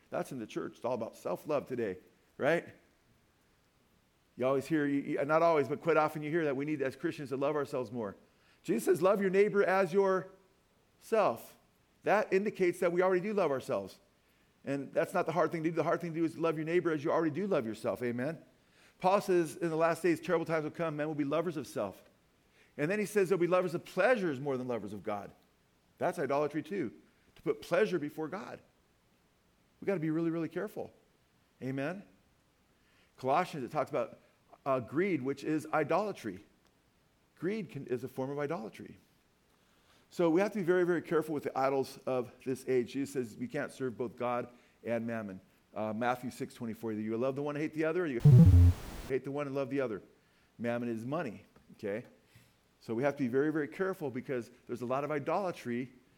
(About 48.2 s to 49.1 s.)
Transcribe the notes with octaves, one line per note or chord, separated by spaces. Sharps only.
D3
B2
E3
F#2
F2